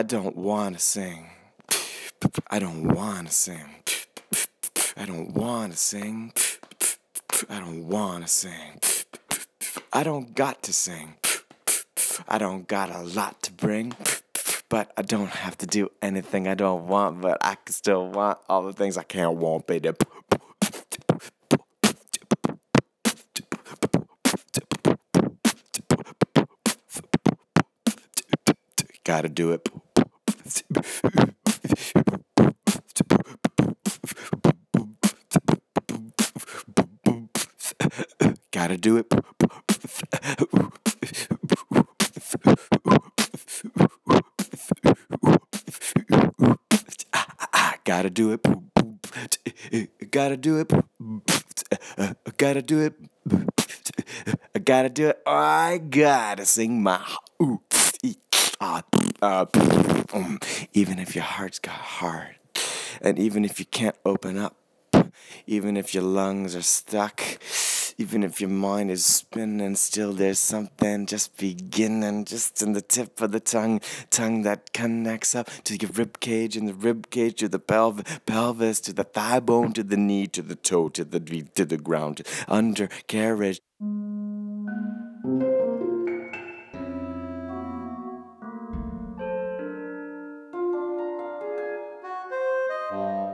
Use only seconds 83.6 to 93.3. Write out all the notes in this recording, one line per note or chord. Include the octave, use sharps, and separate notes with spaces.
G#3
A#3
C3
C5
A#3
F4
C#7
E7
F2 C#4 E4
A#3 B3 F#4
A3 A#3
F#3
A4 C5 A5
D4 A#4
F4
D4
A#5
F5
G#4
G#5
F#4
C5
D#5
G2